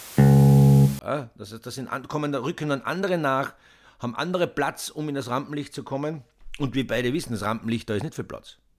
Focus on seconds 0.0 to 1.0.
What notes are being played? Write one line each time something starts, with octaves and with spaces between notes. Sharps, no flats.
C#2